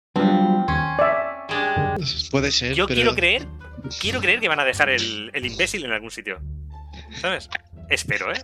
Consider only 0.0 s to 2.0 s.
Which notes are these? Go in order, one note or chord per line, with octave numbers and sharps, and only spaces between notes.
F#3 G3 B3 C4 D4 F4
D#2 C#4 C6
D5 E5
G3 G#3 D4
F#2 D3